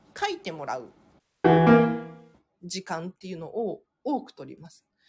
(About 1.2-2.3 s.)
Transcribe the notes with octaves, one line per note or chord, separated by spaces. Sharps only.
E3 F#4
A#3